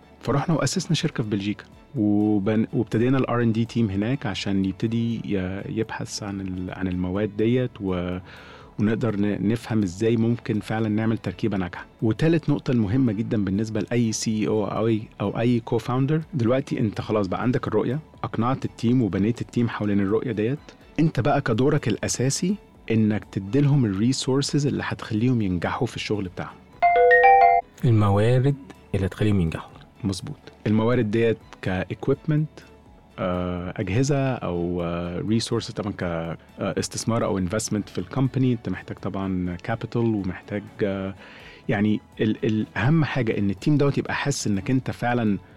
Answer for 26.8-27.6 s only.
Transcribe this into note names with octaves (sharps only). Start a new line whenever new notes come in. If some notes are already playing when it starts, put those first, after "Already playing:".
F5
B4
A#6
G5
F5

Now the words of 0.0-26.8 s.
فرحنا وأسسنا شركة في بلجيكا. وبن... وابتدينا ال R&D team هناك عشان يبتدي يبحث عن ال... عن المواد ديت و... ونقدر نفهم إزاي ممكن فعلا نعمل تركيبة ناجحة. وتالت نقطة المهمه جدا بالنسبة لأي CEO أو أي co-founder دلوقتي أنت خلاص بقى عندك الرؤية أقنعت ال team وبنيت ال team حوالين الرؤية ديت. أنت بقى كدورك الأساسي إنك تديلهم ال resources اللي هتخليهم ينجحوا في الشغل بتاعهم.